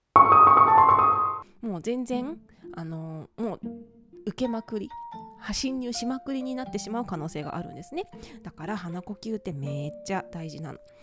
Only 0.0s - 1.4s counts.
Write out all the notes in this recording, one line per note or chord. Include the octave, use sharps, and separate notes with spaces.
C#6
D#6
C#6
C#6
A5
C6
C#6
D#6